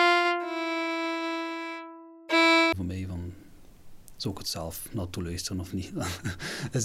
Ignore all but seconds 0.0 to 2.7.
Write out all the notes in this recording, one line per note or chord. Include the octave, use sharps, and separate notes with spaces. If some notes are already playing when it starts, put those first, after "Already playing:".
Already playing: F4
E4
E4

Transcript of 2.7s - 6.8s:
voor mij van zou ik het zelf naartoe luisteren of niet. is,